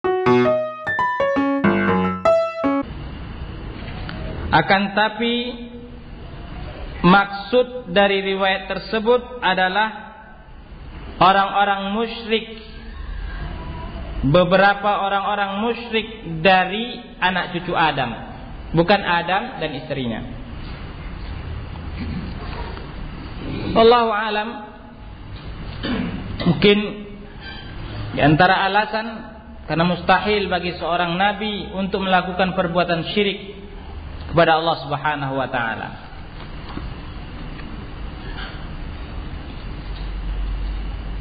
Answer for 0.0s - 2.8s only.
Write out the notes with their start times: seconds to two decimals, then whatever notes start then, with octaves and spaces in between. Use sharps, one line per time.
0.04 F#4
0.26 B2
0.45 D#5
0.87 A6
0.99 B5
1.20 C#5
1.36 C#4
1.64 G1
1.88 F#2
2.04 E6
2.25 E5
2.64 C#4